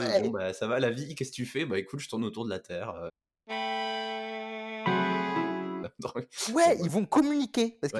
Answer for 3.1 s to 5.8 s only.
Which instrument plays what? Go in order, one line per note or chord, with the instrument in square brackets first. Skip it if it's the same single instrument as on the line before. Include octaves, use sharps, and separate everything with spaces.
[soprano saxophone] A3 [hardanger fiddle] G5 B5
[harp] F#3 C4 F#4 [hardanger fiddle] G#4 [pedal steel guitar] B5
[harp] C#4 E4